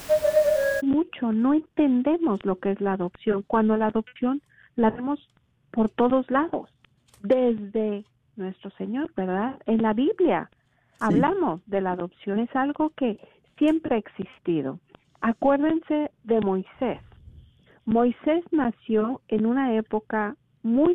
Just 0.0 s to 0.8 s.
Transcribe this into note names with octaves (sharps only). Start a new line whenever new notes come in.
D#5
D5
D#5
D5
C#5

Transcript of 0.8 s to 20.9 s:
mucho, no entendemos lo que es la adopción, cuando la adopción la vemos por todos lados, desde nuestro Señor, ¿verdad? En la Biblia hablamos de la adopción, es algo que siempre ha existido. Acuérdense de Moisés. Moisés nació en una época muy